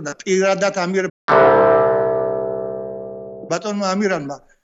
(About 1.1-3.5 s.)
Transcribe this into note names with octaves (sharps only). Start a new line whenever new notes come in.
C2 A#2 D3 G3